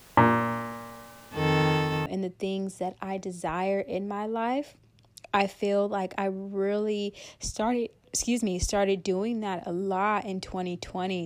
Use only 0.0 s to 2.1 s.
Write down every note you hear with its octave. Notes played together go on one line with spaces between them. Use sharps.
A#2
F2 D#3 A4